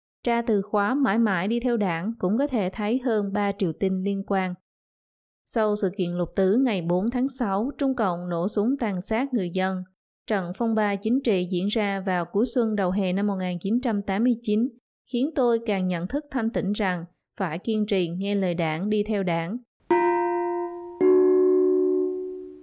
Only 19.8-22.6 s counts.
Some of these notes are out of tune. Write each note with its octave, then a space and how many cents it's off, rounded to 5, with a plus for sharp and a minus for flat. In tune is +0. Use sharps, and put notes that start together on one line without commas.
F4 +0 A#5 +0
D4 +25 F#4 +0